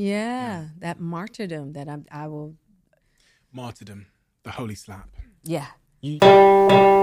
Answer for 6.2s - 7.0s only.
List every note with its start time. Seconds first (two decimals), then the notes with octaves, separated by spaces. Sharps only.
6.22 G3
6.69 G3